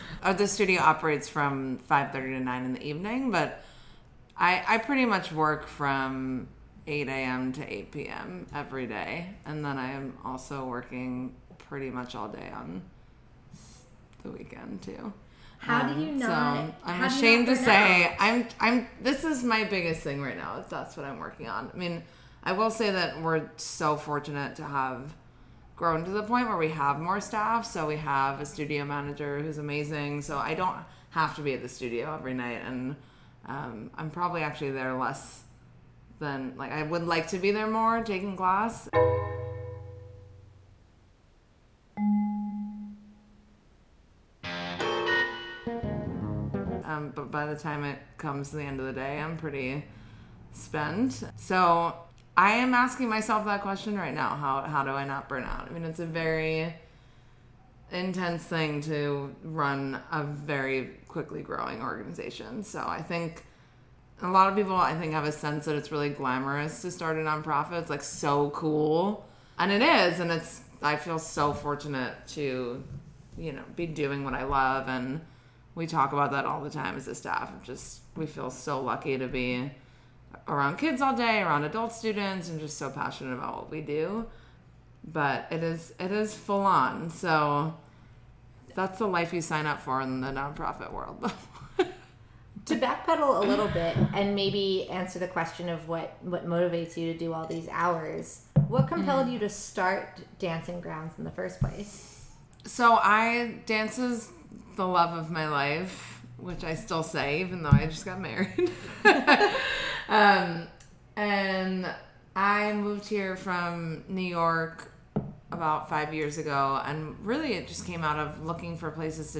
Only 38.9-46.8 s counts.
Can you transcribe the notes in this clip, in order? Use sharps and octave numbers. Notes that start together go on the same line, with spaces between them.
F#2 A#2 B4 D#5 B5
G#3
F2
A#2 G#4 A4 C5 C#6
C4 B4 F#6 A#6 F#7
A#3
D#2 A#2 C#3 G#3
A1 F2 C3
C#2 G#2
G3 B3
E2 G2 F#3 A#3